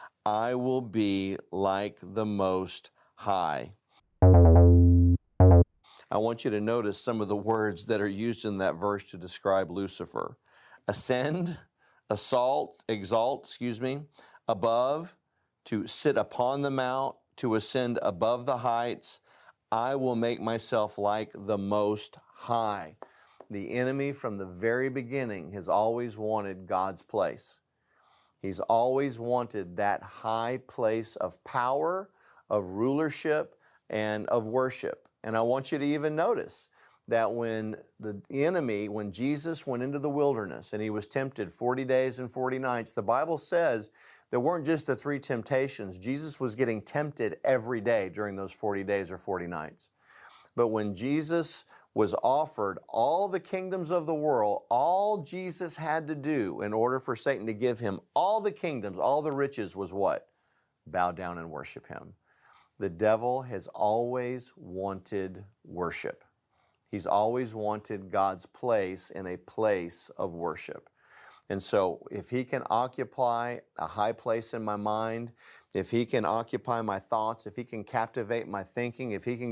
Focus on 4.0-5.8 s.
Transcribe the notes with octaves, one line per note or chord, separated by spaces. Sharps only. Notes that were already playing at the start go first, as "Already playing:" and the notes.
F#2
F2
E2
F2
F#2
F2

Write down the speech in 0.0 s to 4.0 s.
I will be like the Most High.